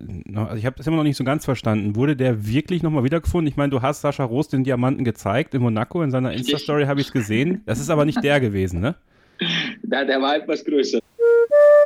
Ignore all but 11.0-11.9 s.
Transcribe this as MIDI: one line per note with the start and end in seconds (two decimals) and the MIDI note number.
11.20 11.44 70
11.51 11.84 74